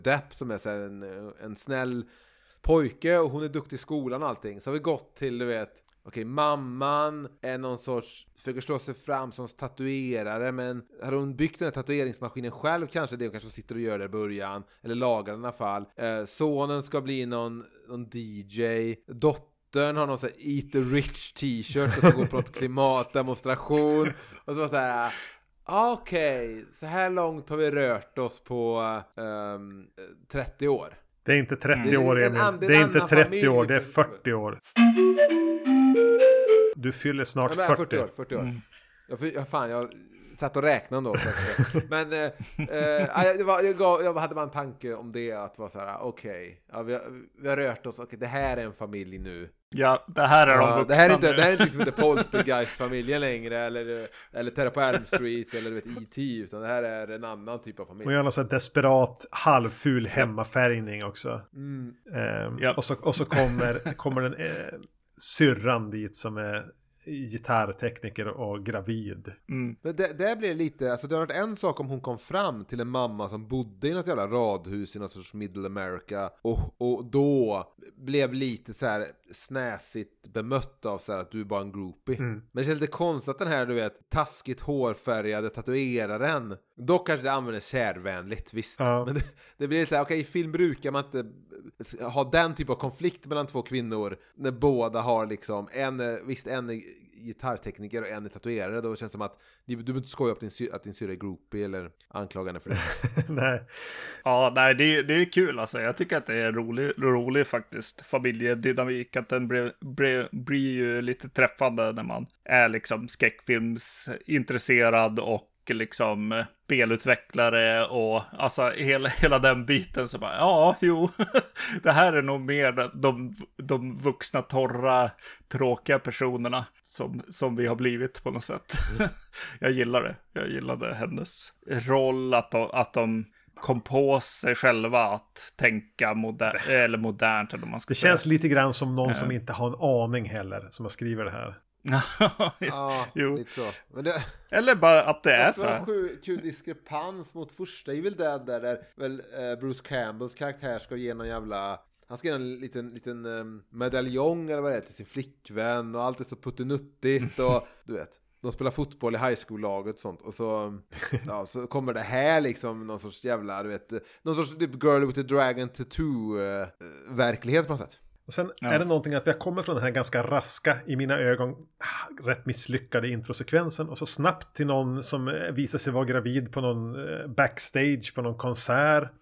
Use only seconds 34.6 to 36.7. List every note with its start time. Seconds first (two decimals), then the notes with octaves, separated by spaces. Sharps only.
34.77 A#3
34.96 F#4
35.17 D5
35.29 E4
35.65 C4
35.95 A#4
36.19 C5
36.47 A4